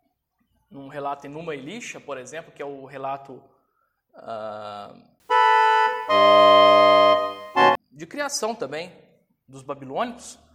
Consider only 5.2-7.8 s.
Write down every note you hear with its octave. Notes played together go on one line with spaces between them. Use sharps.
A4 B4 B5
G2 D#5 C6
D#2 B2 C#4 F#4 A5 C6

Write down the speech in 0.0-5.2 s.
num relato em Numa Elisha, por exemplo, que é o relato uh,